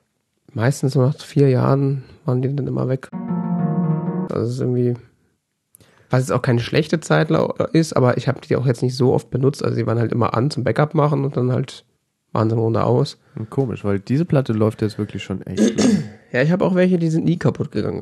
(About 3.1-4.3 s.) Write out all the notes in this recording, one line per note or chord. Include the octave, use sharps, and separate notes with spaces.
F#3 A#3
F3 A3
F3
D#3 F#3
F3
D#3
F3
D#3 F#3